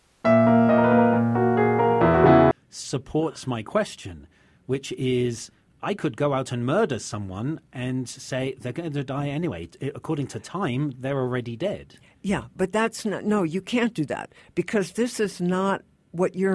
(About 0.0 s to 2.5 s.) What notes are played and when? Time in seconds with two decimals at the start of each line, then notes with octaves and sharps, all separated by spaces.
0.24 A#2 E5
0.47 A#3
0.69 A#2 D#5
0.78 A#4
0.84 B4
0.92 A#3
0.98 A#4
1.13 A#2
1.35 A#3 F#4
1.57 A#2 G#4
1.79 A#3 A#4
2.01 E2 E4
2.14 F#4
2.24 C#3 E3 B3 E4